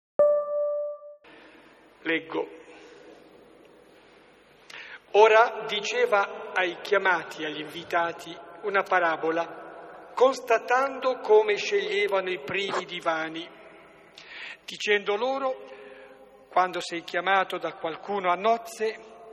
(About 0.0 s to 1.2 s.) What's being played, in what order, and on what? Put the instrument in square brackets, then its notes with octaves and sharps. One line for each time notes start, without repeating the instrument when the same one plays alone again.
[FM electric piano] D5